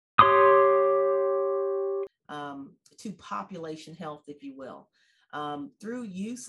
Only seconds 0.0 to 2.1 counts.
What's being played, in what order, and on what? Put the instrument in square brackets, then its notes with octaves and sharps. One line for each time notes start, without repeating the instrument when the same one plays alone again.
[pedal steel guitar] G4 C#5 C6 D6 D#6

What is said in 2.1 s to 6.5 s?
um, to population health, if you will. Um, through use